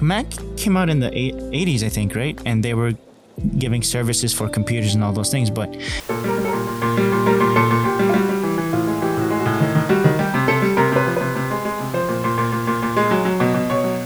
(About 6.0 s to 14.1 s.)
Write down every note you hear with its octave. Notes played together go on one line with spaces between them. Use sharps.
A#2 A4
G3 A#4
G3
A4
A#2 A#4
A#2
A#2
G3
A#2
G3 A#4
A#2
A#2 A4
A#2
A#2 G4
G3
F4
G3 F#4
G3
E3
E3
A2 F4
G#3
E3 G4
A2 F#4
G#3
F#4
A2
D#3
D#3
G3 F#4
D#3
G3 G4
C3
C3 A4
G3
C3 A#4
C3 B4
F3
C3 B4
C3
G#3
G#3
C3
F3 C5
A#2
A#2
A#2
A#2
A#2
A#2
G#3
F#3
F#3
B2
B2
B2 C#5
F#3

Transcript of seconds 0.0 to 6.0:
Mac came out in the eight- 80s i think right? And they were giving services for computers and all those things but